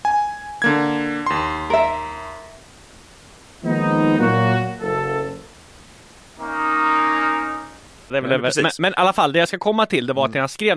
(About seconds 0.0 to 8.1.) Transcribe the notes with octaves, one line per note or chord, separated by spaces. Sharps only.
G#5
D3 A#3 G#6
D#2 C6
A#4 E5
D#3 F3 G#3 A#3 B3 D#4
A#2 F#3 A#3 F#4
F#1 A4
A#3 C#4 D#4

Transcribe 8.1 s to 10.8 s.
det är väl, Ja, men. Mm. men, i alla fall, det jag ska komma till det var att när jag skrev